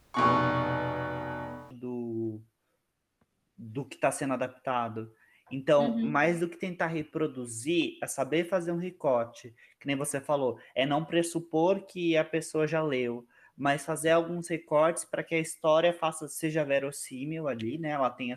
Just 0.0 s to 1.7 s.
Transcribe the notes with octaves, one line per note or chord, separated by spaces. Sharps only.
F1 B2 C#6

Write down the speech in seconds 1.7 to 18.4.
do, do que está sendo adaptado. Então, uhum. mais do que tentar reproduzir, é saber fazer um recorte, que nem você falou, é não pressupor que a pessoa já leu, mas fazer alguns recortes para que a história faça seja verossímil ali, né? Ela tenha